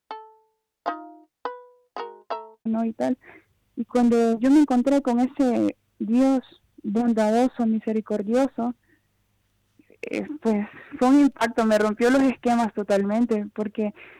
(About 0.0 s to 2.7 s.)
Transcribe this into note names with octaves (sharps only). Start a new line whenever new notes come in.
A4
D#4 F4 F5
B4
G#3 F#4 A#4
A3 E5 A#5